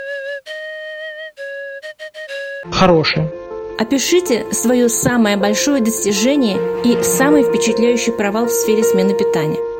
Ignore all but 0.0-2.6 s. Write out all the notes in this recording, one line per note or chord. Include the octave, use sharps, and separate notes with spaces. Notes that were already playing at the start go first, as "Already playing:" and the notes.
Already playing: C#5
D#5
C#5
D#5
D#5
D#5
C#5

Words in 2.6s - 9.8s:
хорошие. Опишите свое самое большое достижение и самый впечатляющий провал в сфере смены питания.